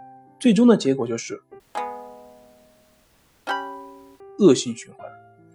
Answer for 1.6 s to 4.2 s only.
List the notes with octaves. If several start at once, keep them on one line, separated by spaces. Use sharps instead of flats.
G#3 B3
C#4 G4 B5